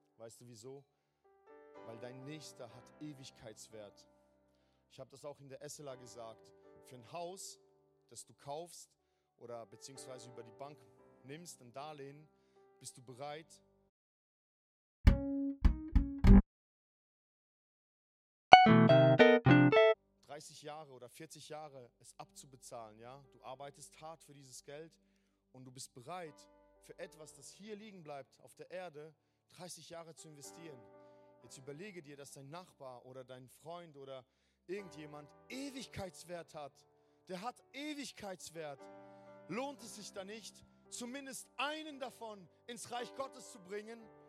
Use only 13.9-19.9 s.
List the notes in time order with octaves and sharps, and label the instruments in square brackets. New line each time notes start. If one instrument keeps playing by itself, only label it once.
[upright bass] C#4
D#4
C#4
D1 G1
[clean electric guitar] F#5
B2 E3 A3
C3 D#3 E5
B3 A4 A#4 D#5
C3 F3 D4
A4 E5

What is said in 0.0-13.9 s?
Weißt du wieso? Weil dein Nächster hat Ewigkeitswert. Ich habe das auch in der Essela gesagt. Für ein Haus, das du kaufst oder beziehungsweise über die Bank nimmst, ein Darlehen, bist du bereit,